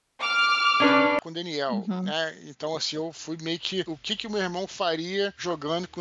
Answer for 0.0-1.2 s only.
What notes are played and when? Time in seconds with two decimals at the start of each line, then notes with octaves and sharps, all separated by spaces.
0.21 D6 F6
0.80 C#4 D4 B4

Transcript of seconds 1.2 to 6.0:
com o Daniel, uhum. né? Então, assim, eu fui meio que o que, que o meu irmão faria jogando com